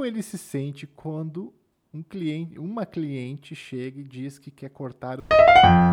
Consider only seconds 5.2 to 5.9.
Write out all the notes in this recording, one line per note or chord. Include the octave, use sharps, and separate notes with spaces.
D#5
E5
F5
F#5
F2 G5